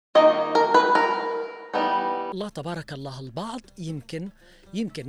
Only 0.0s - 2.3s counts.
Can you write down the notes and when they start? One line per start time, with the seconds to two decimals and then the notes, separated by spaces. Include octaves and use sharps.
0.15 D#3 A#3 D#4 D#5
0.55 A#4
0.74 B4
0.95 A#4
1.74 E3 G3 B3 D#4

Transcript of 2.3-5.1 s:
الله تبارك الله البعض يمكن يمكن